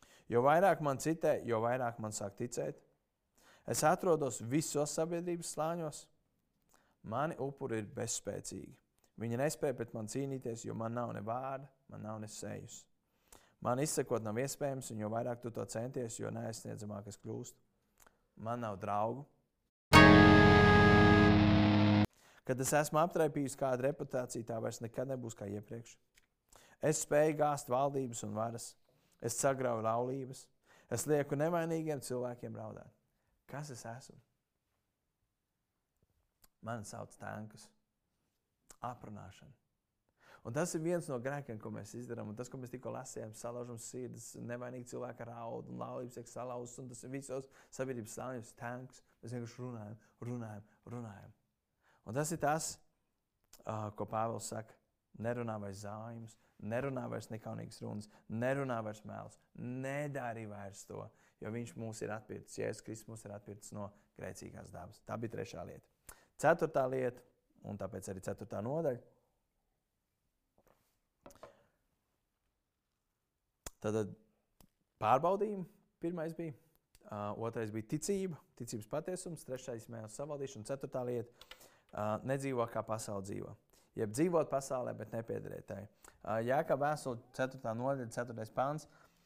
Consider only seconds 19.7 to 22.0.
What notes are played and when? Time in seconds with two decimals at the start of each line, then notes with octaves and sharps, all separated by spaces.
19.93 F1 G#2 A3 D#4 G#4 C#5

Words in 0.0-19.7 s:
Jo vairāk man citē, jo vairāk man sāk ticēt, Es atrodos visos sabiedrības slāņos. Mani upuri ir bezspēcīgi. Viņi nespēja pret mani cīnīties, jo man nav ne vārda, man nav ne sejas. Man izsekot nav iespējams, un jo vairāk tu to centies, jo neaizsniedzamāk es kļūstu. Man nav draugu.